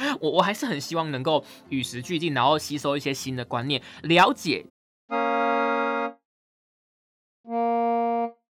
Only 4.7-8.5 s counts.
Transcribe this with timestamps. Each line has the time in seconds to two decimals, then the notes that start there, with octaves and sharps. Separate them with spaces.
5.11 A#3 C#4 F5 D#6
7.47 A#3